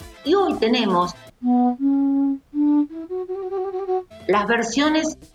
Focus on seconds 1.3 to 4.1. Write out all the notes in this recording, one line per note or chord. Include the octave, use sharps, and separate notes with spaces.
B3
C#4
D4
E4
F#4
F#4
G4
F#4
G4
F#4
G4
F#4
G4
F#4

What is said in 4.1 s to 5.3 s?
las versiones